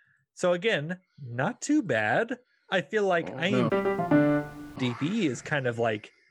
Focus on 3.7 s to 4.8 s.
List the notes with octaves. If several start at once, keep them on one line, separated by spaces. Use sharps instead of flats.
G3 G4
G3 G4
F3 F4
D3 D4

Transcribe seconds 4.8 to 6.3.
IMDb is kind of like